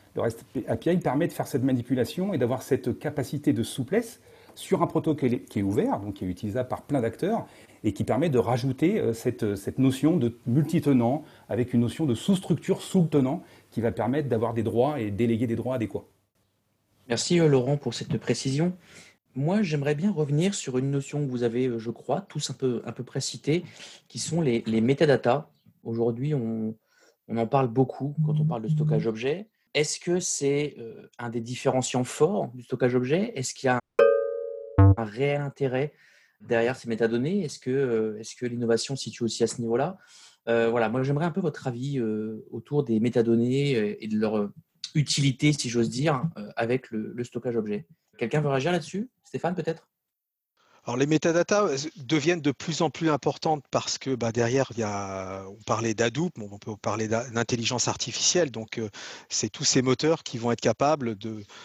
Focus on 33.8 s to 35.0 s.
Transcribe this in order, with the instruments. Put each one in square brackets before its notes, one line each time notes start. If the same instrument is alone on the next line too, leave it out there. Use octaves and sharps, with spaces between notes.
[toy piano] A4 A#4 C#5
[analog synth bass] G2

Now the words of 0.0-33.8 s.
Le REST API permet de faire cette manipulation et d'avoir cette capacité de souplesse sur un protocole qui est ouvert, donc qui est utilisable par plein d'acteurs, et qui permet de rajouter euh, cette, cette notion de multitenant avec une notion de sous-structure sous le tenant qui va permettre d'avoir des droits et déléguer des droits adéquats. Merci euh, Laurent pour cette précision. Moi, j'aimerais bien revenir sur une notion que vous avez, euh, je crois, tous un peu, un peu précité, qui sont les, les métadatas. Aujourd'hui, on, on en parle beaucoup quand on parle de stockage objet. Est-ce que c'est euh, un des différenciants forts du stockage objet Est-ce qu'il y a